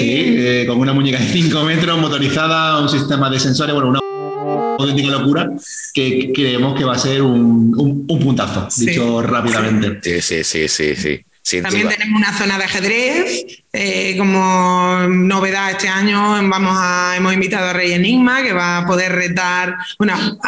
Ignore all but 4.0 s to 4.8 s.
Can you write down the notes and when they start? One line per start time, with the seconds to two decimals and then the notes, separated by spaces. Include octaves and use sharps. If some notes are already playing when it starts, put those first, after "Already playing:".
Already playing: G4
4.12 D3
4.31 D3 G#4
4.43 G4
4.51 A#3 G#4